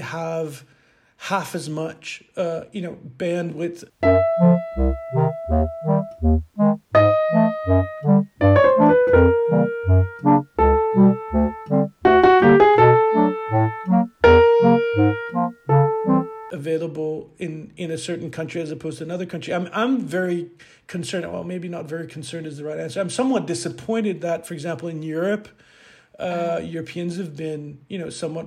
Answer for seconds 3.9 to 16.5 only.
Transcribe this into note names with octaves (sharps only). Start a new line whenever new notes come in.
F#2 E5
D3 F3
C2
C3 D#3
D#2
D#3 G3
D#2
D#3 G#3
G#2 D#5
E3 A3
F#2
D3 G3
G2 D5
C#5
C5
E3 A3 D4
B4
B4
F2 A#4
C#3 E3 G3 A#3
F#2
C#3 F#3 A#3 D4
C#2 A4
B2 G3
D2
D3 G3 C4
D2 F#4
F#4
D3 G3 A#3 G4
G#4
B2 A4
F#3 A3 D4
A2
F#3 A#3
E2 A#4
C#3 F#3 A#3
G#2
F3 A#3
C#3 A4
E3 G3 C4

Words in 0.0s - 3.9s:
have half as much uh, you know bandwidth